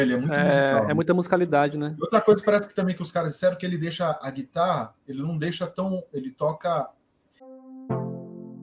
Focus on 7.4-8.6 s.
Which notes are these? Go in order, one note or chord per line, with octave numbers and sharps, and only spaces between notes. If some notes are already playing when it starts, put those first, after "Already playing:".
Already playing: C4
C3 F3 A3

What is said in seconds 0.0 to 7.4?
Ele é muito é, musical. É muita musicalidade, né? E outra coisa parece que também que os caras disseram que ele deixa a guitarra, ele não deixa tão. Ele toca.